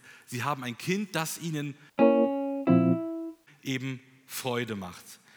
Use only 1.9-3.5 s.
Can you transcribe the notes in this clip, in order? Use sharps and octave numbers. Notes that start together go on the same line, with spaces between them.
A#3 C#4 E4 A#4 C#5
A#2 F3 C4 E4 F4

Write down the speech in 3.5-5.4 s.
eben Freude macht.